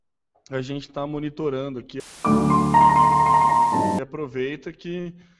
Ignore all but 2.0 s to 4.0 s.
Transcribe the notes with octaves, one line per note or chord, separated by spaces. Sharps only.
D2 D3 F#3 A3 D6
C6
A#5
C6
A#5
C6
A#5
C6
A#5
C6
A#5
C6
A#5
G2 F#3 C4 D#4 A5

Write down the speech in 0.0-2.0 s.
a gente está monitorando aqui.